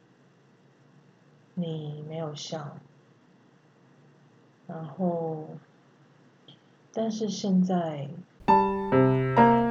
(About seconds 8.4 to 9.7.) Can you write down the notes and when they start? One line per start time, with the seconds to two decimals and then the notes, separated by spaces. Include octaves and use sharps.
8.48 G3 A5
8.92 C3
9.37 A#3 A#5